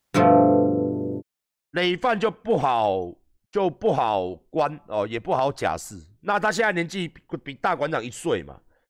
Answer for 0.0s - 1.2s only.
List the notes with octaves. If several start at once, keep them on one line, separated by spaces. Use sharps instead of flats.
G2 B2 F3 A3